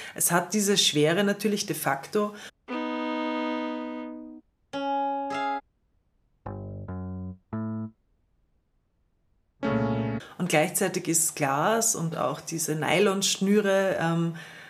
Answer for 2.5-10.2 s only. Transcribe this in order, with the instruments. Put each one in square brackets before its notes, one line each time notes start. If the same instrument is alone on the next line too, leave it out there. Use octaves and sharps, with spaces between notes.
[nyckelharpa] B3 D#4
[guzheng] C#4
G#4 E5 F5
[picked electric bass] G1
F#2
A2
[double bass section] C2 A#2 A#3 [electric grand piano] C#3 A3 C#4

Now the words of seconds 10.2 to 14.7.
und gleichzeitig ist Glas und auch diese Nylonschnüre ähm,